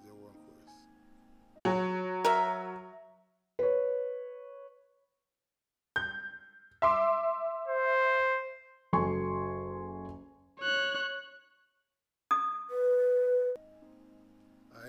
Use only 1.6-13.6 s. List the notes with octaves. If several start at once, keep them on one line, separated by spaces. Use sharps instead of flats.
F#3
A#4 E5
B4 C#5
G6
E5 C6 D6
C5
F#1 F#3 A4 G#5 C6 C#6
C#5 F#6
D#6
B4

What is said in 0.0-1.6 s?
de alguma coisa.